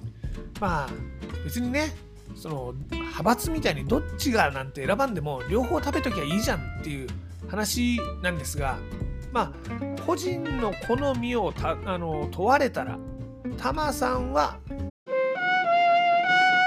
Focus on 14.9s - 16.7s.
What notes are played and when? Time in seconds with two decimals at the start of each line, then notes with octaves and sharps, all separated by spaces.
15.09 C5
15.38 F#5
15.68 F5
16.26 F#5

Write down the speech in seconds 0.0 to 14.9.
まあ別にねその派閥みたいにどっちがなんて選ばんでも両方食べときゃいいじゃんっていう話なんですがまあ個人の好みをたあの問われたらタマさんは